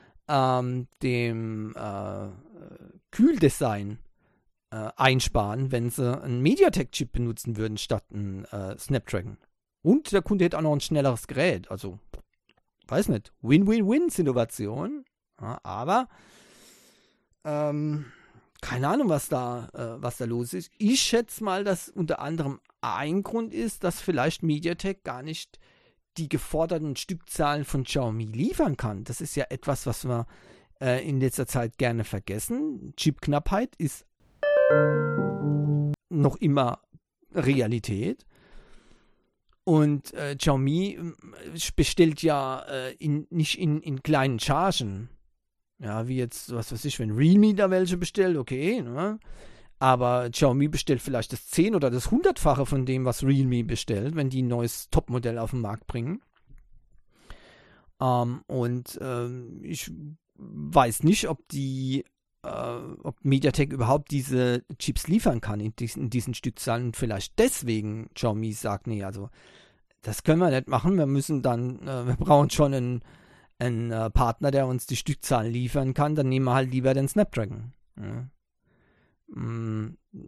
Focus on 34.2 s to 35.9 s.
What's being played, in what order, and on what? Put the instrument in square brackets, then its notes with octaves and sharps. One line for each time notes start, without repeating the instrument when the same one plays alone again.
[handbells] D5
C5
[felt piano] D3 [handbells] A#4
[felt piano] A#3
G3
D3
D3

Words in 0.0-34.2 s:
ähm, dem äh, Kühldesign äh, einsparen, wenn sie einen Mediatek-Chip benutzen würden statt einen äh, Snapdragon. Und der Kunde hätte auch noch ein schnelleres Gerät. Also, weiß nicht. Win-Win-Win-Situation. Ja, aber ähm, keine Ahnung, was da, äh, was da los ist. Ich schätze mal, dass unter anderem ein Grund ist, dass vielleicht MediaTek gar nicht die geforderten Stückzahlen von Xiaomi liefern kann. Das ist ja etwas, was wir äh, in letzter Zeit gerne vergessen. Chipknappheit ist